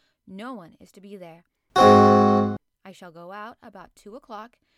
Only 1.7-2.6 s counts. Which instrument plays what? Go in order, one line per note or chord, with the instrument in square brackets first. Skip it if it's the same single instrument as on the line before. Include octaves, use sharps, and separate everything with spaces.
[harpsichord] G#2 C4 F#4